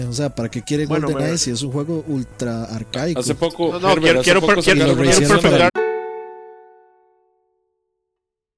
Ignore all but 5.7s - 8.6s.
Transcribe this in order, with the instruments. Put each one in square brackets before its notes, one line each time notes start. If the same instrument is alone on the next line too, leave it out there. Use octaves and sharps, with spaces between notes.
[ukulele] F#4 A4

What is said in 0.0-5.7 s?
o sea, ¿para qué quiere Bueno, Golden mae. Eye si es un juego ultra arcaico? Hace poco, No, no, Herbert, quiero- hace quiero poco per- y quiero- quiero Perfect para.